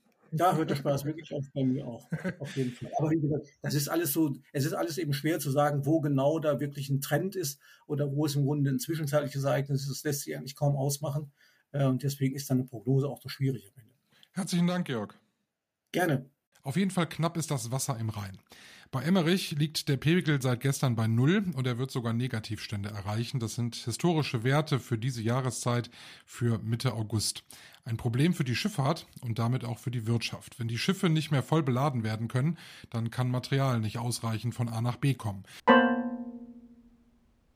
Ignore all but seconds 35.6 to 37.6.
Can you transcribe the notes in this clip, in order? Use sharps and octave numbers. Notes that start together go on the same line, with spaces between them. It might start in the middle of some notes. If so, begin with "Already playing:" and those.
A#3 B3 C5 C#5 A5 B5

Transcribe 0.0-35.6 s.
Da hört der Spaß wirklich auf bei mir auch. Auf jeden Fall. Aber wie gesagt, das ist alles so, es ist alles eben schwer zu sagen, wo genau da wirklich ein Trend ist oder wo es im Grunde ein zwischenzeitliches Ereignis ist. Das lässt sich eigentlich kaum ausmachen. Äh, und deswegen ist dann eine Prognose auch so schwierig am Ende. Herzlichen Dank, Georg. Gerne. Auf jeden Fall knapp ist das Wasser im Rhein. Bei Emmerich liegt der Pegel seit gestern bei Null und er wird sogar Negativstände erreichen. Das sind historische Werte für diese Jahreszeit für Mitte August. Ein Problem für die Schifffahrt und damit auch für die Wirtschaft. Wenn die Schiffe nicht mehr voll beladen werden können, dann kann Material nicht ausreichend von A nach B kommen.